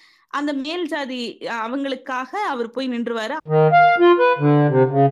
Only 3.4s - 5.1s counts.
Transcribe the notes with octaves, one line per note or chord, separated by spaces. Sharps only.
D#3
F5
F4
B4
D3
C3
C#3